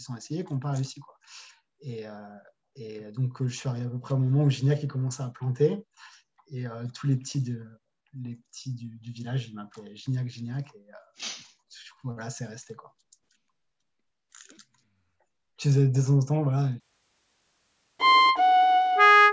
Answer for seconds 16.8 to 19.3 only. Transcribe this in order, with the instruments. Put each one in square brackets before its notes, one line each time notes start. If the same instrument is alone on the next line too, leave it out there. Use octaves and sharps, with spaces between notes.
[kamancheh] C6
F#5
[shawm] G#4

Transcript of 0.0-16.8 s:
sont essayés, qui n'ont pas réussi. Quoi. Et, donc, je suis arrivé à peu près au moment où Gignac qui commençait à planter. Et tous les petits, de, les petits du, du village, ils m'appelaient Gignac, Gignac. Et voilà, c'est resté. Quoi tu faisais des temps, voilà,